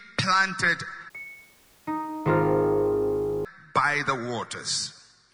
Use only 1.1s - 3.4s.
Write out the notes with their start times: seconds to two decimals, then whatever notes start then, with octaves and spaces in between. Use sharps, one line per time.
1.15 C#7
1.87 D#4
2.25 G#1 C4 F4 A#4 F6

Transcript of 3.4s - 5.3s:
by the waters.